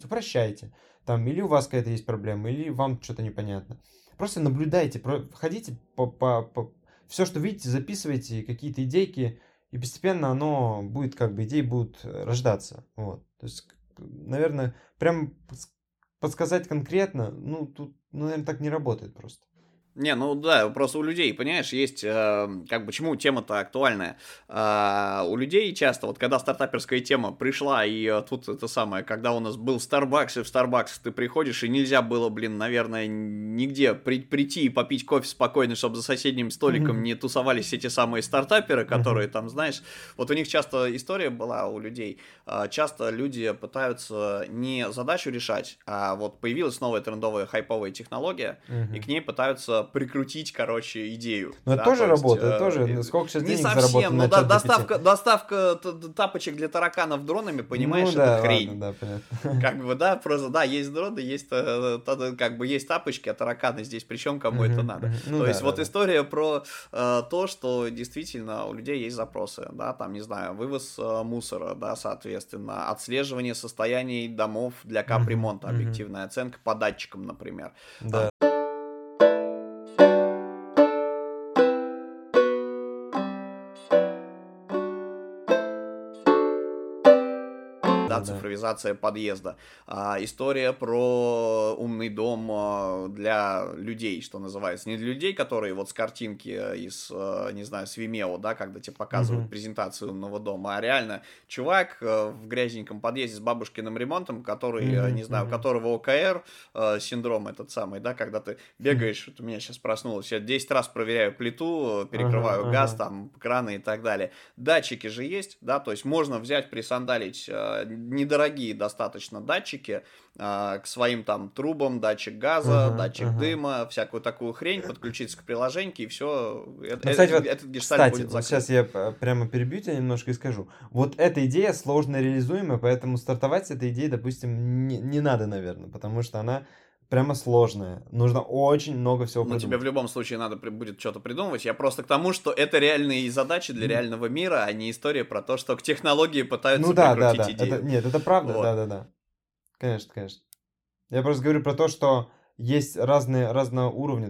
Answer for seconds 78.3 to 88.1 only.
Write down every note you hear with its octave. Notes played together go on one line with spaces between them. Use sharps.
D4 A4 D5
A3 E4 B4 D5
G3 D4 F#4 B4 D5
D4 A4 D5
C4 E4 B4
B3 F#4 B4
G3 C4 E4
F#3 C4 E4 B4 D5
G3 D4 F#4
A3 E4 A4 C5
D4 F#4 A4 C5
C4 G4 B4 D5
F#3 A3 C4